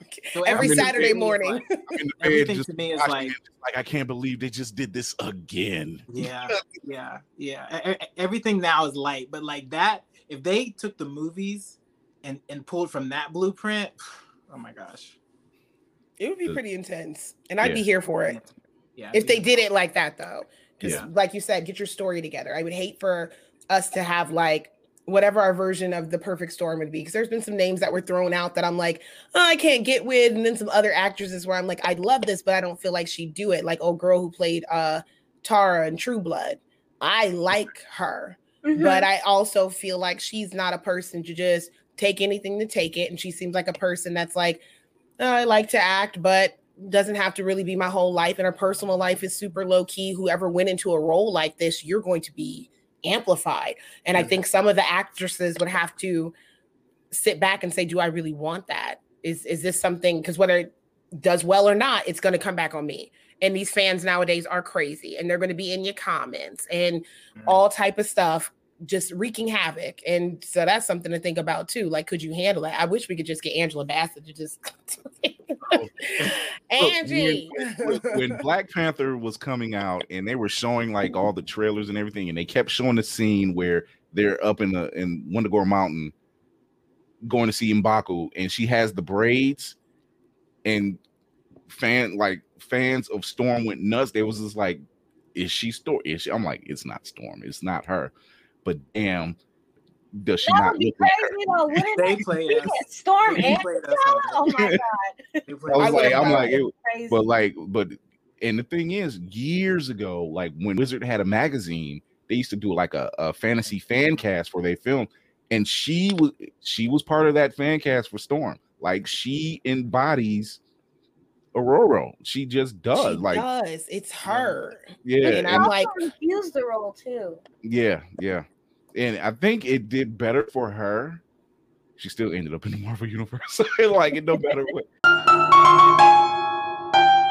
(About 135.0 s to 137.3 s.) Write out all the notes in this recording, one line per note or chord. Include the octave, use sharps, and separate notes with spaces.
F6
E6
C#6
C6
C#6
G#5
G5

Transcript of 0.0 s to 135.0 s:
So every I'm in the Saturday morning. Like, I'm in the bed everything just to me is watching like, like I can't believe they just did this again. yeah, yeah, yeah. Everything now is light, but like that, if they took the movies and and pulled from that blueprint, oh my gosh. It would be pretty intense, and I'd be here for it. Yeah. if they did it like that though because Yeah. like you said get your story together i would hate for us to have like whatever our version of the perfect storm would be because there's been some names that were thrown out that i'm like oh, i can't get with and then some other actresses where i'm like I'd love this but i don't feel like she'd do it like old girl who played uh tara in true blood i like her Mhm. but I also feel like she's not a person to just take anything to take it. And she seems like a person that's like, "Oh, I like to act, but doesn't have to really be my whole life. And her personal life is super low key. Whoever went into a role like this, you're going to be amplified. And I think some of the actresses would have to sit back and say, Do I really want that? Is is this something because whether it does well or not, it's going to come back on me. And these fans nowadays are crazy and they're going to be in your comments and Mhm. all type of stuff just wreaking havoc. And so that's something to think about too. Like, could you handle it? I wish we could just get Angela Bassett to just Oh, Angie. When, when Black Panther was coming out and they were showing like all the trailers and everything, and they kept showing the scene where they're up in the in Wundagore Mountain going to see Mbaku, and she has the braids, and fan like fans of Storm went nuts. They was just like, "Is she Storm? Is she?" I'm like, "It's not Storm. It's not her." But damn, does she that not would be look like her? crazy though. Wouldn't They play played us. Storm They and played us Oh my god, They I was like, I'm like, it. it, crazy. but like, but and the thing is, years ago, like when Wizard had a magazine, they used to do like a, a fantasy fan cast for their film, and she was she was part of that fan cast for Storm. Like she embodies Ororo. She just does. She like, does. It's her. yeah, And and- I'm like, refused the role too. yeah, yeah. And I think it did better for her. She still ended up in the Marvel universe. like it no matter what,